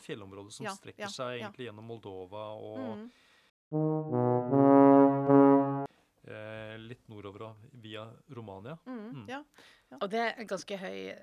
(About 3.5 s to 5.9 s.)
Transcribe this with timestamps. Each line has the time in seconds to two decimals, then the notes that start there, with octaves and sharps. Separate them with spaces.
3.72 D#3
4.11 B2
4.51 C#3
5.28 C#3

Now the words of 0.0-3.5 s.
fjellområde som Ja, strekker ja, seg ja. egentlig gjennom Moldova og Mm,